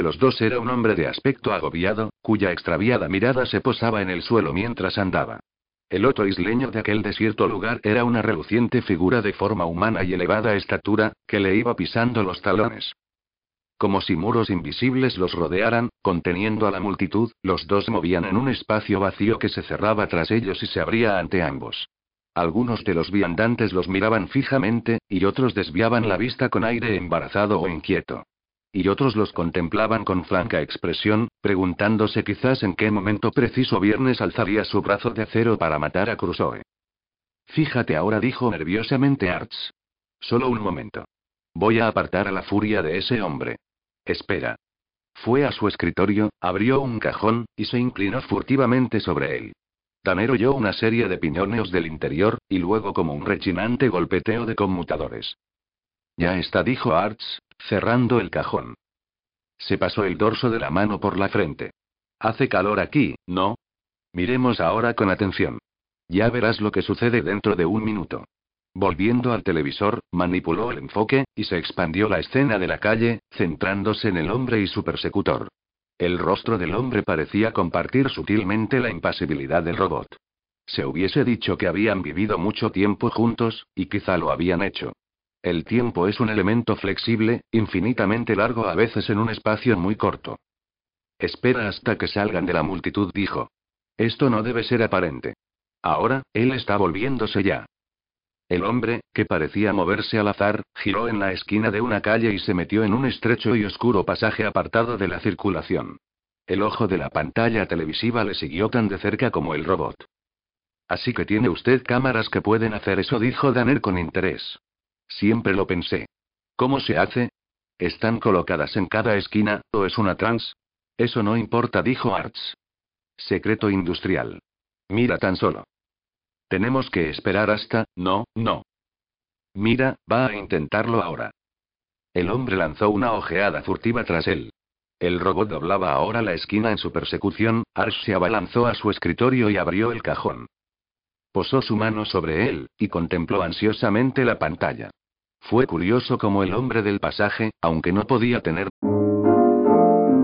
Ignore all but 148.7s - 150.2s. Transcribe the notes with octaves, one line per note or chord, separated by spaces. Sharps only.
G#2 G#3 D4
G#3 B3 D4 F4
F3 A3 D4 A4
C3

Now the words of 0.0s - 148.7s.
los dos era un hombre de aspecto agobiado, cuya extraviada mirada se posaba en el suelo mientras andaba. El otro isleño de aquel desierto lugar era una reluciente figura de forma humana y elevada estatura, que le iba pisando los talones. Como si muros invisibles los rodearan, conteniendo a la multitud, los dos movían en un espacio vacío que se cerraba tras ellos y se abría ante ambos. Algunos de los viandantes los miraban fijamente, y otros desviaban la vista con aire embarazado o inquieto. Y otros los contemplaban con franca expresión, preguntándose quizás en qué momento preciso Viernes alzaría su brazo de acero para matar a Crusoe. Fíjate ahora, dijo nerviosamente Arts. Solo un momento. Voy a apartar a la furia de ese hombre. Espera. Fue a su escritorio, abrió un cajón, y se inclinó furtivamente sobre él. Tanner oyó una serie de piñoneos del interior, y luego como un rechinante golpeteo de conmutadores. Ya está, dijo Arts, cerrando el cajón. Se pasó el dorso de la mano por la frente. Hace calor aquí, ¿no? Miremos ahora con atención. Ya verás lo que sucede dentro de un minuto. Volviendo al televisor, manipuló el enfoque, y se expandió la escena de la calle, centrándose en el hombre y su persecutor. El rostro del hombre parecía compartir sutilmente la impasibilidad del robot. Se hubiese dicho que habían vivido mucho tiempo juntos, y quizá lo habían hecho. El tiempo es un elemento flexible, infinitamente largo a veces en un espacio muy corto. Espera hasta que salgan de la multitud, dijo. Esto no debe ser aparente. Ahora, él está volviéndose ya. El hombre, que parecía moverse al azar, giró en la esquina de una calle y se metió en un estrecho y oscuro pasaje apartado de la circulación. El ojo de la pantalla televisiva le siguió tan de cerca como el robot. Así que tiene usted cámaras que pueden hacer eso, dijo Danner con interés. Siempre lo pensé. ¿Cómo se hace? ¿Están colocadas en cada esquina, o es una trans? Eso no importa, dijo Arts. Secreto industrial. Mira tan solo. Tenemos que esperar hasta... No, no. Mira, va a intentarlo ahora. El hombre lanzó una ojeada furtiva tras él. El robot doblaba ahora la esquina en su persecución, Arch se abalanzó a su escritorio y abrió el cajón. Posó su mano sobre él, y contempló ansiosamente la pantalla. Fue curioso como el hombre del pasaje, aunque no podía tener